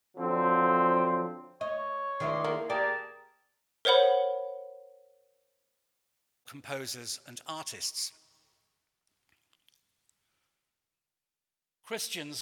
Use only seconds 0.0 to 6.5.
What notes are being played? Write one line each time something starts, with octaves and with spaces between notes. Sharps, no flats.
D3 F3 F#3 C4
C#5 D#5
C#2 D#3 D#4 E4 D5 C6
A#3
G4 G#4 A#4 D5 A5
A#4 C5 C#5 F#5 B5